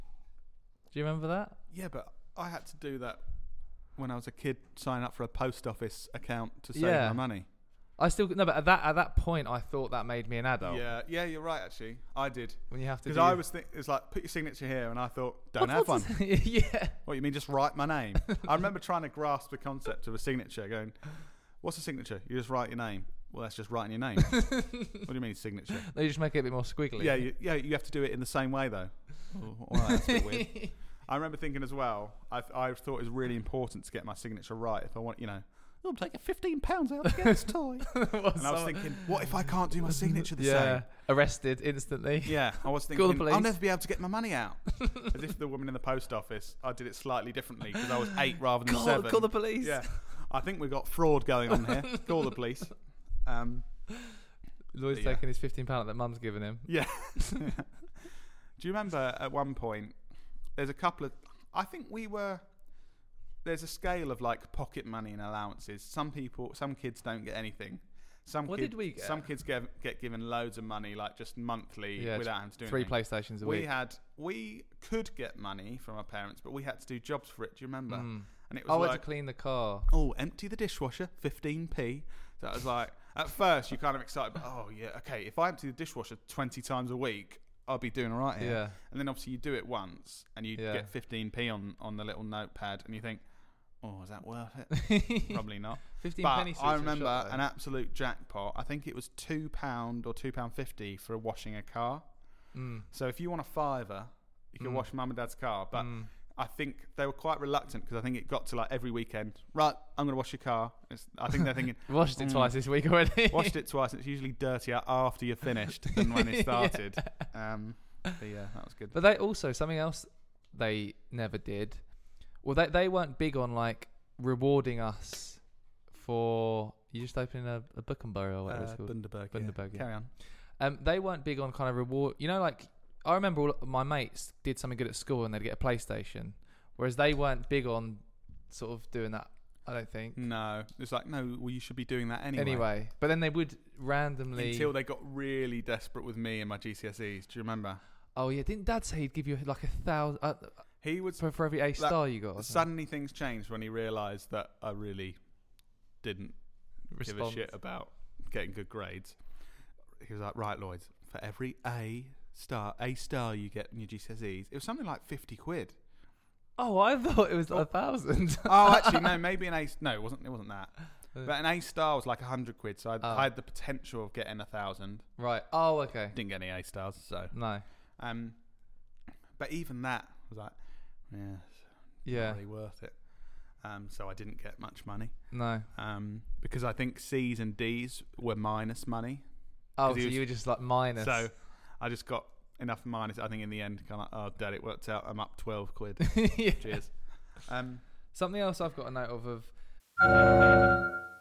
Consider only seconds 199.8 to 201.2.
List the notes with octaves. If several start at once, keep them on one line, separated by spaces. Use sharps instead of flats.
C2 F2 A#2 F#3 F#5 F6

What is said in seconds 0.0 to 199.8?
Do you remember that? Yeah, but I had to do that when I was a kid, sign up for a post office account to save Yeah. my money. I still no, but at that at that point I thought that made me an adult. Yeah, yeah, you're right. Actually, I did When you have to. because do I was think it's like put your signature here, and I thought don't have one. yeah. What you mean? Just write my name. I remember trying to grasp the concept of a signature. Going, what's a signature? You just write your name. Well, that's just writing your name. what do you mean signature? They just make it a bit more squiggly. Yeah, you, yeah. You have to do it in the same way though. Oh, oh all right, that's a bit weird. I remember thinking as well. I, I thought it was really important to get my signature right. If I want, you know, oh, I'm taking fifteen pounds out to get this toy. And I was thinking, what if I can't do my signature the yeah, same? arrested instantly. Yeah, I was Call thinking, the police. I'll never be able to get my money out. As if the woman in the post office, I did it slightly differently because I was eight rather than Call, seven. call the police. yeah, I think we've got fraud going on here. Call the police. Um, Lloyd's Yeah. taking his fifteen pound that mum's given him. yeah. Do you remember at one point? There's a couple of. I think we were. There's a scale of like pocket money and allowances. Some people, some kids don't get anything. Some What kid- did we get? Some kids get get given loads of money, like just monthly, Yeah, without having to do Three anything. PlayStations a we week. We had we could get money from our parents, but we had to do jobs for it. Do you remember? Mm. And it I was went like, to clean the car. oh, empty the dishwasher, fifteen p. So it was like at first you're kind of excited, but oh yeah, okay. If I empty the dishwasher twenty times a week, I'll be doing all right here. Yeah. And then obviously you do it once, and you Yeah. get fifteen p on on the little notepad, and you think, oh, is that worth it? Probably not. Fifteen But. I remember an absolute jackpot. I think it was two pound or two pound fifty for washing a car. Mm. So if you want a fiver, you can Mm. wash mum and dad's car. But Mm. I think they were quite reluctant because I think it got to like every weekend. Right, I'm going to wash your car. It's, I think they're thinking, Washed it Mm. twice this week already. washed it twice. It's usually dirtier after you're finished than when it Yeah. started. Um, but yeah, that was good. But they also something else they never did. Well, they they weren't big on like rewarding us for you just opening a, a book and burrow or whatever it's Uh, called. Bundaberg. yeah. Bundaberg, yeah. Carry on. Um, they weren't big on kind of reward. You know, like I remember all my mates did something good at school and they'd get a PlayStation, whereas they weren't big on sort of doing that. I don't think. No, it's like no. Well, you should be doing that anyway. Anyway, but then they would randomly. Until they got really desperate with me and my GCSEs. Do you remember? oh yeah, didn't Dad say he'd give you like a thousand uh, He was for, for every A star you got? or something? suddenly things changed when he realised that I really didn't give a Response. shit about getting good grades. He was like, right, Lloyd, for every A star, A star you get in your GCSEs, it was something like fifty quid. Oh, I thought it was Oh. a thousand. oh, actually, no, maybe an A. No, it wasn't. It wasn't that. But an A star was like a hundred quid, so I, Oh. I had the potential of getting a thousand. right. Oh, okay. Didn't get any A stars, so. No. Um, but even that was like, yeah, Yeah. really worth it. Um, so I didn't get much money. No. um, because I think C's and D's were minus money. Oh, so was- you were just like minus. So I just got enough minus. I think in the end, kind of, oh, dad, it worked out. I'm up 12 quid. Yeah. Cheers. Um, Something else I've got a note of of